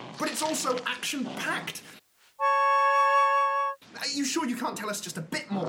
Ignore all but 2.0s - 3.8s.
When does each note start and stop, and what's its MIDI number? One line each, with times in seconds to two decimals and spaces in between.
2.39 3.69 73
2.39 3.69 81
2.39 3.69 85